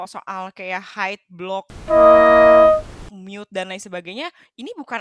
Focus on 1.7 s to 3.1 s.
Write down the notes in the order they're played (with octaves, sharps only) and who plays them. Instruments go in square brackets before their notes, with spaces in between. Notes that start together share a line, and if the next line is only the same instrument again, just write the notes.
[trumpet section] A#3 E4 D#5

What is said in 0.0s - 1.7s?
soal kayak hide, block,